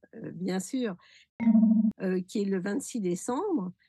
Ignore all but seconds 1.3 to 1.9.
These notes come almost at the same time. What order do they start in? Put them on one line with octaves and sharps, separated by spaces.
A#3 A3 G3